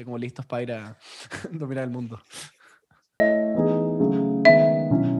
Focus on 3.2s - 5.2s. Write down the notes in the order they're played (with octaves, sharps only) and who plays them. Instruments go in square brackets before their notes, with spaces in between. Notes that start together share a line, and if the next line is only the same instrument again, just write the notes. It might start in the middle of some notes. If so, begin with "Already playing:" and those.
Already playing: [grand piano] A3 E4 A4 C#5 E5 [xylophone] D#5
[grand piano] E3 B3 D#4 G#4
C#3 F#3 A3
[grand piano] D#3 G#3 B3 [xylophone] E5
[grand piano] B2 F#3 C#4 E4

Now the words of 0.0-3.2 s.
como listos para ir a dominar el mundo.